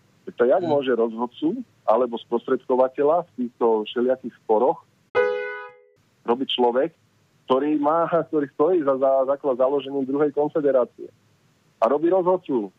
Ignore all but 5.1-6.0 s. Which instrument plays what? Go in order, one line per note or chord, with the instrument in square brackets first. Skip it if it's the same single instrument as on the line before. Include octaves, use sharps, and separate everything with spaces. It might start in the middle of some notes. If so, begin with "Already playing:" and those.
[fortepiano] G#4 B4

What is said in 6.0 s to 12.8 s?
robiť človek, ktorý má, ktorý stojí za, za základ založením druhej konfederácie. A robí rozhodcu.